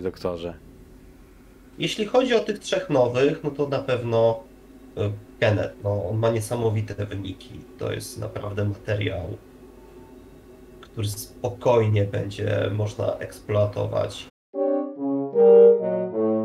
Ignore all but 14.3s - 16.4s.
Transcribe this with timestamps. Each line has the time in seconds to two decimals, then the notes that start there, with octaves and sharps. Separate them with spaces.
14.54 C4 D4 G4 C#5
14.96 C#3
15.32 G3 G4 G#4 A#4
15.79 A#2 F#3 D#5
16.11 A2